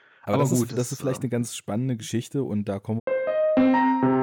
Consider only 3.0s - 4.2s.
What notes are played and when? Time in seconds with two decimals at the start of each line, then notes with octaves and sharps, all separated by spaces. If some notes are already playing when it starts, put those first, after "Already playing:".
3.07 C5
3.27 D#5
3.57 C4
3.74 A#5
4.02 C3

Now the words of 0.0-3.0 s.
Aber, Aber das, gut, ist, das, ist vielleicht eine ganz spannende Geschichte und da kommen